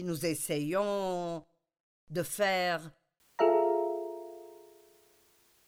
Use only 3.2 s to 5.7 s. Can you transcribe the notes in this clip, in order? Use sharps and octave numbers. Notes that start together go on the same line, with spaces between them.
F4 G#4 A4 E5 F5 A#5